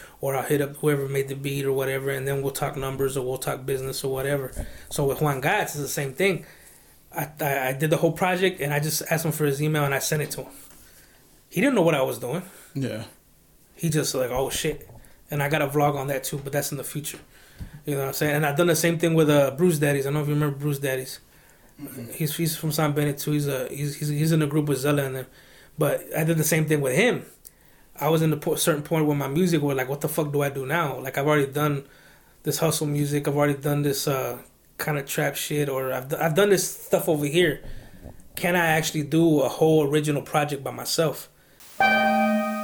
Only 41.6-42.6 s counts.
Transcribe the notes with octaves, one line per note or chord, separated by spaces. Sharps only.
A3 D#5 G5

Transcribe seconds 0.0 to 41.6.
or I'll hit up whoever made the beat or whatever, and then we'll talk numbers or we'll talk business or whatever. So with Juan Gats, it's the same thing. I, I I did the whole project and I just asked him for his email and I sent it to him. He didn't know what I was doing Yeah. he just like oh shit and i got a vlog on that too but that's in the future you know what i'm saying and i've done the same thing with uh bruce daddies i don't know if you remember bruce daddies he's he's from San Benito too he's a he's, he's he's in a group with zella and them. But i did the same thing with him. I was in a po- certain point where my music was like what the fuck do i do now? Like i've already done this hustle music. I've already done this uh kind of trap shit or I've, d- I've done this stuff over here. Can i actually do a whole original project by myself?